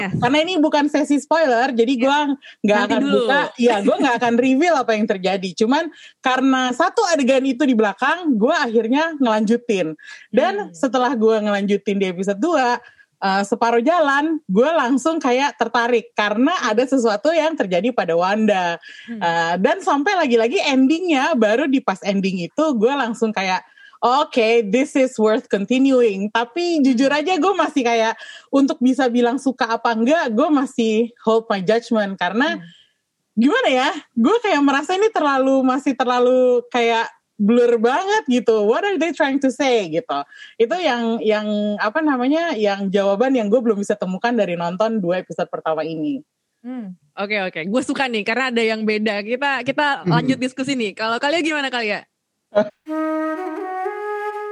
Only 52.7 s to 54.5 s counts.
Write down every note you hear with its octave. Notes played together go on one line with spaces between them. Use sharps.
D#4
F#4
D#4
G#4
F#4
G#4
G#4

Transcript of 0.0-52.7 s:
Yeah. Karena ini bukan sesi spoiler, jadi gue nggak akan dulu. buka, ya gue nggak akan reveal apa yang terjadi. Cuman karena satu adegan adegan itu di belakang, gue akhirnya ngelanjutin. Dan hmm. setelah gue ngelanjutin di episode 2, uh, separuh jalan, gue langsung kayak tertarik karena ada sesuatu yang terjadi pada Wanda. Hmm. Uh, dan sampai lagi-lagi endingnya, baru di pas ending itu gue langsung kayak, oke, okay, this is worth continuing. Tapi jujur aja gue masih kayak untuk bisa bilang suka apa enggak, gue masih hold my judgment karena hmm. gimana ya? Gue kayak merasa ini terlalu masih terlalu kayak blur banget gitu. What are they trying to say gitu? Itu yang yang apa namanya? Yang jawaban yang gue belum bisa temukan dari nonton dua episode pertama ini. Hmm, oke okay, oke. Okay. Gue suka nih karena ada yang beda. Kita kita hmm. lanjut diskusi nih. Kalau kalian gimana kalian?